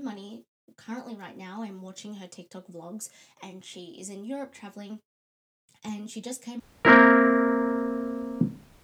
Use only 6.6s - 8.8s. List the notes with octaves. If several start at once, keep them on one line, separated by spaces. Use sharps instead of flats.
A#3 C4 E4 A#4